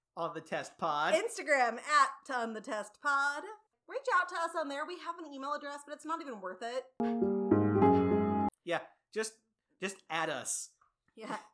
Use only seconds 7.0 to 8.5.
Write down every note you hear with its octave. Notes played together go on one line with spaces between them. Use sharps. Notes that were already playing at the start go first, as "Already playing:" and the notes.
Already playing: A#3 G#4
G3
G#2
G4
F#2 G#4
G#3